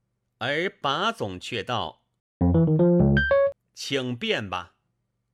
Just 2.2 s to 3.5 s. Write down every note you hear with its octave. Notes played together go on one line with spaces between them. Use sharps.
F2
E3
D#3
F3
C#2
G6
C#5